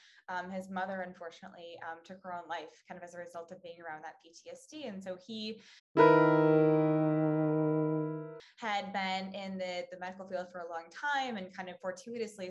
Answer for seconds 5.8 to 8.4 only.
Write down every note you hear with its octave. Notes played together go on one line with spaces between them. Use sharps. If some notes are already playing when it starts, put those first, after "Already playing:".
D#3 E4 A#4 B4